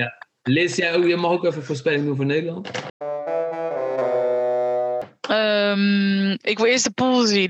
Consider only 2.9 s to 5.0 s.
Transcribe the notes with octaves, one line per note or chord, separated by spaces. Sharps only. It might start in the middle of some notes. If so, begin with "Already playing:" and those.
D3
E3
E3
D3
C3
C3
B2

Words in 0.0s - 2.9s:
Liz, jij, ook, jij mag ook even een voorspelling doen voor Nederland.